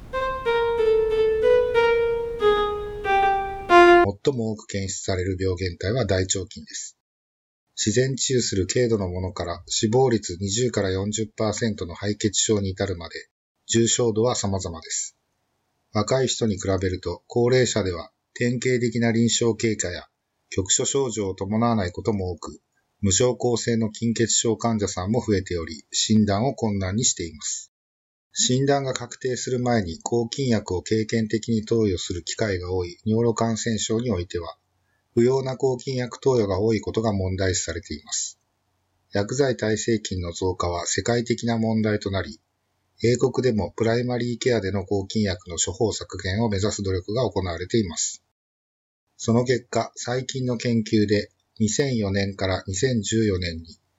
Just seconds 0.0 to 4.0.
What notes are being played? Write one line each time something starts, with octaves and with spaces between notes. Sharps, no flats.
C5
A#4
A4
A4
B4
A#4
G#4
G4
F4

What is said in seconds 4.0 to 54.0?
最も多く検出される病原体は大腸菌です。自然治癒する軽度のものから死亡率20から40%の肺血症に至るまで 重症度は様々です。若い人に比べると高齢者では典型的な臨床経過や局所症状を伴わないことも多く、無症候性の筋血症患者さんも増えており、診断を困難にしています。診断が確定する前に抗菌薬を経験的に投与する機会が多い尿路感染症においては、不要な抗菌薬投与が多いことが問題視されています。薬剤耐性菌の増加は世界的な問題となり、英国でもプライマリーケアでの抗菌薬の処方削減を目指す努力が行われています。その結果、最近の研究で2004年から2014年に